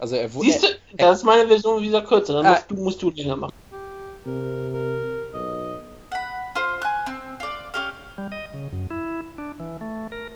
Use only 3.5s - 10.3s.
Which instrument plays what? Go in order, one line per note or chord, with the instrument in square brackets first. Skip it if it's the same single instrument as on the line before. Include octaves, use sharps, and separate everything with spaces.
[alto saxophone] G4
[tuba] C3 [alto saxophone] A#4
[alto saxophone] A#4
[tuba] B1 [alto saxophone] D#5
[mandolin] F#5 B5
F4 C5
G#5 F#6
C4
F4 D5
C#4 G4 F5
[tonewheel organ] G3
D#5
C#3
F#2
E4
D4
E3
A3
A#4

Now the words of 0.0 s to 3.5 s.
Also er wurde. Siehst du, das ist meine Version wieder kürzer, dann Ah. musst, du, musst du länger machen.